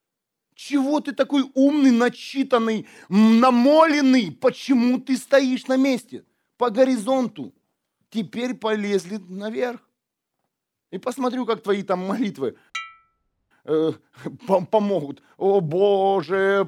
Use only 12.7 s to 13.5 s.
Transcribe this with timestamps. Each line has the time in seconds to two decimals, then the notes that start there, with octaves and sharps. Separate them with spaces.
12.75 E6 B6 C#7 D7 F7 G7